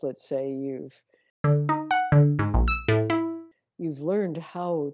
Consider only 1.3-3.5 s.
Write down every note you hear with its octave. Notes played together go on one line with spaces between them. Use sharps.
D3
D#4
F#5
D3
G#2
A#1
E6
A2
E4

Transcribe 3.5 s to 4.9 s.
you've learned how